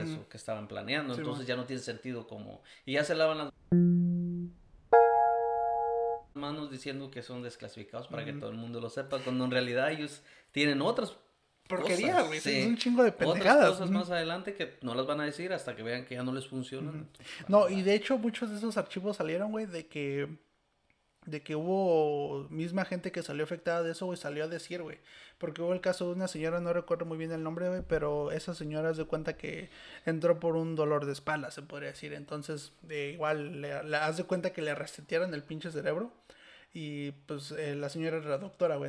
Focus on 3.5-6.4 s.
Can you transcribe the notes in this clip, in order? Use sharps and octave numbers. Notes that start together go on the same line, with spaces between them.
F3
A#4 F5 G#5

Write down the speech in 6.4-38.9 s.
manos diciendo que son desclasificados para que todo el mundo lo sepa, cuando en realidad ellos tienen otras Porquería, cosas, güey, sí. es un chingo de Otras pendejadas. cosas Ujú. más adelante que no las van a decir hasta que vean que ya no les funcionan. No, y de hecho muchos de esos archivos salieron, güey, de que de que hubo misma gente que salió afectada de eso, güey, salió a decir, güey. Porque hubo el caso de una señora, no recuerdo muy bien el nombre, güey, pero esa señora se cuenta que entró por un dolor de espalda, se podría decir. Entonces, eh, igual, le, haz de cuenta que le resetearon el pinche cerebro. Y pues eh, la señora era doctora, güey.